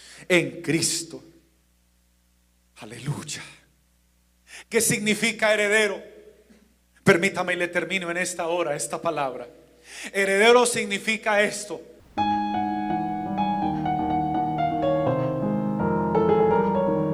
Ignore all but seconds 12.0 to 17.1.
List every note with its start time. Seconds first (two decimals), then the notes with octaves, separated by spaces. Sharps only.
12.17 G#2 G#5
12.54 G#2 F#5
12.89 E3 F#5
13.26 G3
13.38 G#5
13.62 D#2 G5
13.85 F#5
13.99 D#2
14.10 F#5
14.34 D#2 F#5
14.58 F5
14.71 D#3
14.82 C#5
15.06 C3 C5
15.42 G#3
15.79 F2 A#4
16.15 E3 A4
16.29 G#4
16.40 A4
16.51 G3 A#4
16.75 C#5
16.87 D#3